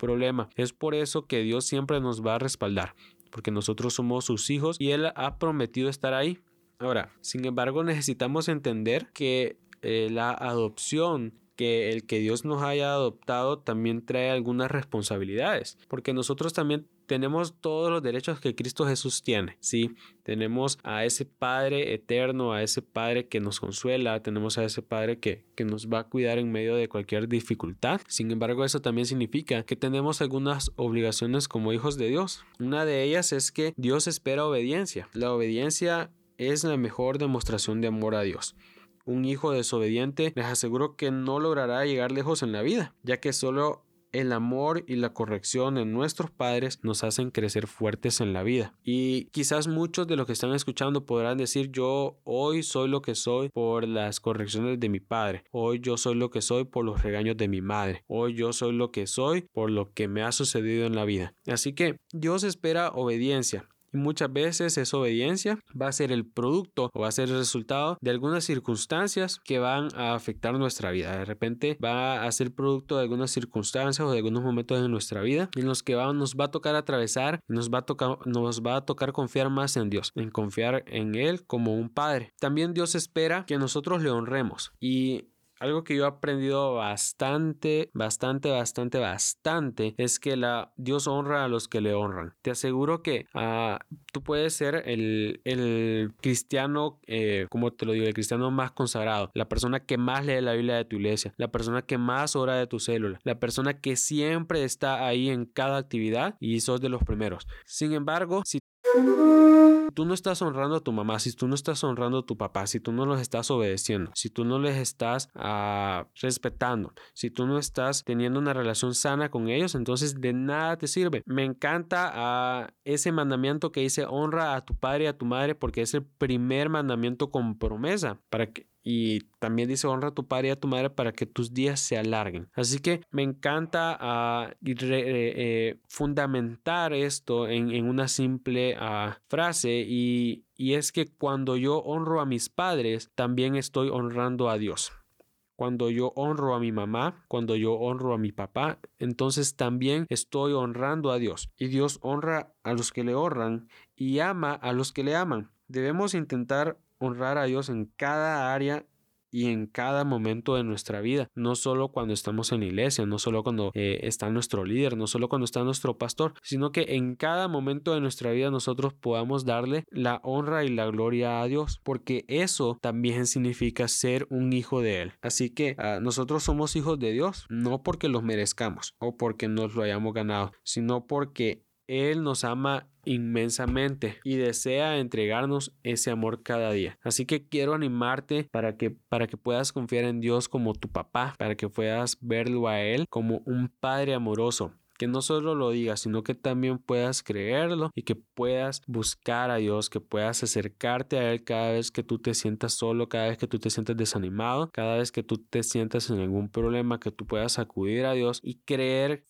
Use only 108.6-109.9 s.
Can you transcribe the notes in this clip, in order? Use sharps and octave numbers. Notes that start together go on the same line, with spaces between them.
B4
C4
G4
D#4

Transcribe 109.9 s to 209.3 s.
tú no estás honrando a tu mamá, si tú no estás honrando a tu papá, si tú no los estás obedeciendo, si tú no les estás uh, respetando, si tú no estás teniendo una relación sana con ellos, entonces de nada te sirve. Me encanta ah, ese mandamiento que dice honra a tu padre y a tu madre porque es el primer mandamiento con promesa para que y también dice honra a tu padre y a tu madre para que tus días se alarguen. Así que me encanta ah, eh, eh, fundamentar esto en, una simple ah, frase y, y es que cuando yo honro a mis padres, también estoy honrando a Dios. Cuando yo honro a mi mamá, cuando yo honro a mi papá, entonces también estoy honrando a Dios. Y Dios honra a los que le honran y ama a los que le aman. Debemos intentar honrar a Dios en cada área y en cada momento de nuestra vida, no solo cuando estamos en iglesia, no solo cuando eh, está nuestro líder, no solo cuando está nuestro pastor, sino que en cada momento de nuestra vida nosotros podamos darle la honra y la gloria a Dios, porque eso también significa ser un hijo de Él. Así que ah, nosotros somos hijos de Dios, no porque los merezcamos o porque nos lo hayamos ganado, sino porque él nos ama inmensamente y desea entregarnos ese amor cada día. Así que quiero animarte para que para que puedas confiar en Dios como tu papá, para que puedas verlo a él como un padre amoroso que no solo lo digas, sino que también puedas creerlo y que puedas buscar a Dios, que puedas acercarte a Él cada vez que tú te sientas solo, cada vez que tú te sientas desanimado, cada vez que tú te sientas en algún problema, que tú puedas acudir a Dios y creer